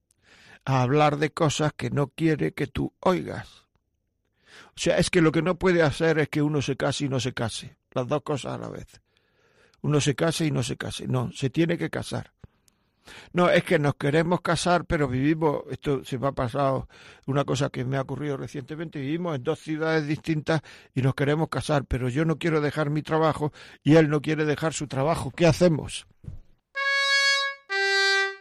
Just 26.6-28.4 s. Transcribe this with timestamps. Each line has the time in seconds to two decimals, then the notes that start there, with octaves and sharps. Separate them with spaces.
26.77 C#5
27.71 G4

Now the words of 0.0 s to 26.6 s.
A hablar de cosas que no quiere que tú oigas o sea, es que lo que no puede hacer es que uno se case y no se case. Las dos cosas a la vez. Uno se case y no se case. No, se tiene que casar. No, es que nos queremos casar, pero vivimos, esto se me ha pasado una cosa que me ha ocurrido recientemente, vivimos en dos ciudades distintas y nos queremos casar, pero yo no quiero dejar mi trabajo y él no quiere dejar su trabajo. ¿Qué hacemos?